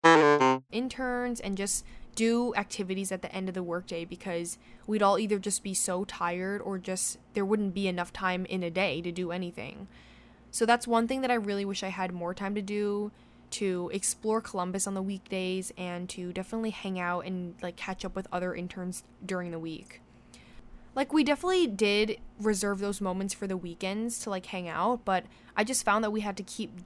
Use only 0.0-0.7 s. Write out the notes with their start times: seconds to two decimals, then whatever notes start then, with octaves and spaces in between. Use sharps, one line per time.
0.05 E3
0.16 D#3
0.22 D3
0.40 C3